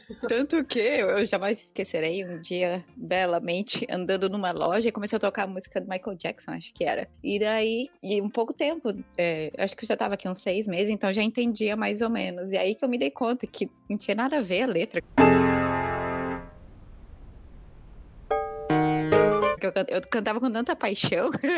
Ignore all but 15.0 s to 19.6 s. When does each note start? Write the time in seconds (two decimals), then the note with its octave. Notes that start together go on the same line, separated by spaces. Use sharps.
15.18 F2 C3 G#4 A4 E7
18.31 A4 D5 G5
18.70 D#3 F#4 F#5
19.12 G#3 A4 A#4 C5
19.31 D6
19.42 C5 D5 C6